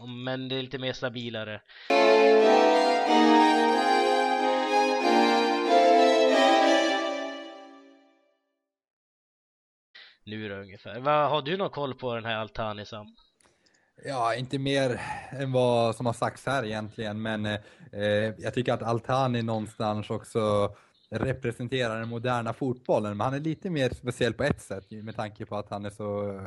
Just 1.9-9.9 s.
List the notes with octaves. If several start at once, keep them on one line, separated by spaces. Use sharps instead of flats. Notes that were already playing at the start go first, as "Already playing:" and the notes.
Already playing: A3 C#4 F4 A4
B3 D#4 G4 E5
F5
A#3 D#4 G#4 F#5
G5
C4 F4 G#4 G5
C4 D#4 G#4
G#5
A#3 D4 F4 G5
C4 E4 A4 F5
E5
C#4 E4 G4 D#5
D5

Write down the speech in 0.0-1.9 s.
Men det är lite mer stabilare